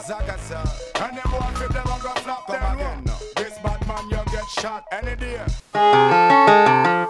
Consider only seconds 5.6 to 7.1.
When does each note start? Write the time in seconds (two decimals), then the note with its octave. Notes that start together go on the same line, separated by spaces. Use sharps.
5.75 G#3 G#4
5.93 C3
6.11 F3 A4
6.30 C#4
6.47 G#3
6.66 C3
6.85 F3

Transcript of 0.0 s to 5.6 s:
Zagasa. And them flip them and go flop Come them again now. This bad man, you get shot any day.